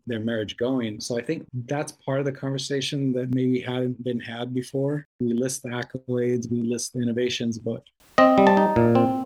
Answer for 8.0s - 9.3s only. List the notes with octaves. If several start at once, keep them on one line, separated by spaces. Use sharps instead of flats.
C4 D#5
G3
A5
D#4
A#2
C4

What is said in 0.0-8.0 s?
their marriage going. So I think that's part of the conversation that maybe hadn't been had before. We list the accolades, we list the innovations, but